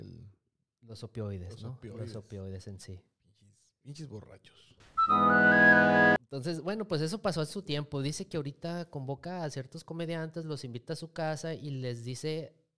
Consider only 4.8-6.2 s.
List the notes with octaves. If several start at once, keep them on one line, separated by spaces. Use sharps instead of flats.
E6
G#2 E3 G#3 B3 D#6
F#6
G#6
F#6
G#6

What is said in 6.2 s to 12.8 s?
Entonces, bueno, pues eso pasó a su tiempo. Dice que ahorita convoca a ciertos comediantes, los invita a su casa y les dice,